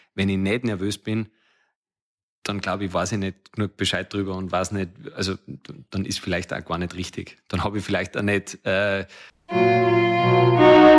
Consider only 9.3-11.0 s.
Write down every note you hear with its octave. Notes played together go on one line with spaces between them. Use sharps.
A#2 F#3 F4
F4
B2 F#3
D#4 F#4